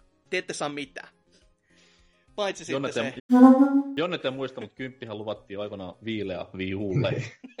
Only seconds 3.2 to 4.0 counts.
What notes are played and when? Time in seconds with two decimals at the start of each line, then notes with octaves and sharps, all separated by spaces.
3.30 B3
3.41 C4
3.58 C#4
3.73 C#4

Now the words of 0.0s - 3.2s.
Te ette saa mitään. Paitsi Jonne sitten te, se...